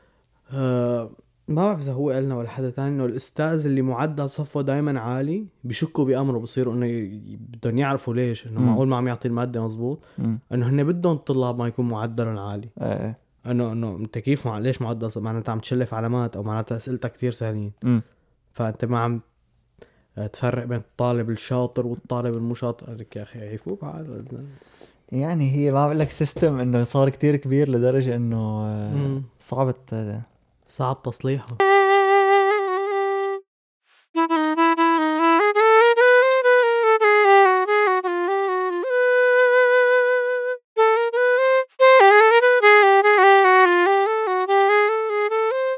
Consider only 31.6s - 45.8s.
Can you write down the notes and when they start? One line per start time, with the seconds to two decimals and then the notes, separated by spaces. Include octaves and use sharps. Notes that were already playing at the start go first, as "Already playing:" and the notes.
Already playing: G4
32.51 G#4
32.59 G4
32.68 F#4
32.77 G4
32.87 G#4
32.91 G4
34.15 E4
34.29 E4
34.36 D#4
34.56 E4
34.77 E4
34.98 D#4
35.19 E4
35.40 G#4
35.54 G#4
35.60 A4
35.81 A#4
35.96 A#4
36.01 B4
36.22 C5
36.43 B4
36.63 A#4
36.83 A4
37.00 A4
37.04 G#4
37.25 G4
37.45 F#4
37.66 G#4
37.87 F#4
38.03 F#4
38.07 F4
38.28 G4
38.48 F#4
38.70 F4
38.83 C5
38.90 B4
40.77 A4
40.97 A#4
41.12 A#4
41.17 B4
41.38 C5
41.80 C5
42.00 G4
42.11 G#4
42.20 A4
42.31 A#4
42.41 B4
42.61 G#4
42.83 G4
43.03 G#4
43.18 F#4
43.23 G4
43.44 F#4
43.65 F4
43.86 G4
44.06 A4
44.27 F#4
44.47 G4
44.69 G#4
44.89 A4
45.10 G#4
45.30 A4
45.51 C5